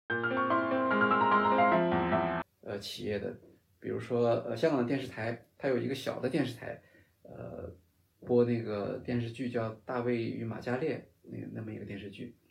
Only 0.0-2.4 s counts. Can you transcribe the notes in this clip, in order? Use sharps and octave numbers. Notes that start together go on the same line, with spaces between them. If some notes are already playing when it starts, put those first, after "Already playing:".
A#2 G6
F6
C4
C#6
E4 C6
C4
G#3 F6
F6
G#3 E6
A#5
G#3 C6
A#5
C4
F5
F3 E5
E2
E2 E5